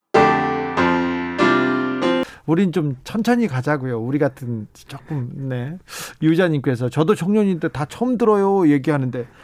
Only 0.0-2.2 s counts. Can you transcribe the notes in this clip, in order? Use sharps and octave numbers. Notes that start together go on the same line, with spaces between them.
F2 D3 A3 D4 G4
F2 F3 C4
C3 G3 D4 F4
F3 C4